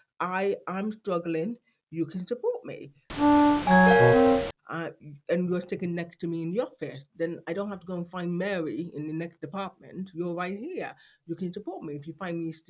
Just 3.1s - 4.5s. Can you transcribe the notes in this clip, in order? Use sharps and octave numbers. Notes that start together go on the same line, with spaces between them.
D4
F#3 G#5 G#6
A#4 C#5 F5
B2
C4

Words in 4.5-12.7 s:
Uh, and you're sitting next to me in the office, then I don't have to go and find Mary in the next department. You're right here. You can support me if you find me